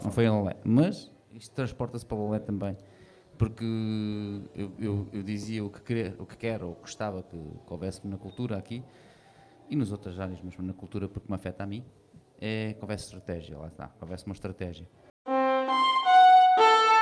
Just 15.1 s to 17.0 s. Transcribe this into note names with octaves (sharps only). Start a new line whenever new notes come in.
C4
C6
F#5
A4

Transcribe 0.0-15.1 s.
Não foi em Lolé. Mas isto transporta-se para Lolé também, porque eu, eu, eu, dizia o que, queria, o que quero, ou gostava que, que houvesse na cultura aqui, e nas outras áreas, mas na cultura porque me afeta a mim, é que houvesse estratégia, lá está, que houvesse uma estratégia.